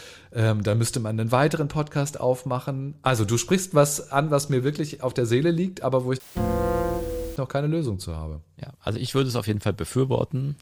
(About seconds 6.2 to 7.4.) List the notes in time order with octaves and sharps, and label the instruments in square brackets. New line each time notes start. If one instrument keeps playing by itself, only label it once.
[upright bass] D#1 A#1 [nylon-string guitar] A2 [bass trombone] F3 [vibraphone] B4